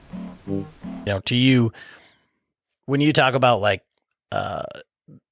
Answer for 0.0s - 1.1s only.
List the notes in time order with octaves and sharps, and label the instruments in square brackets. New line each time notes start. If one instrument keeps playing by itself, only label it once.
[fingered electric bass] F#3 A3 C4
[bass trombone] G2 [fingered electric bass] D#3
[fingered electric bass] F#3 A3 C4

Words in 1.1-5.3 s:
know to you when you talk about like uh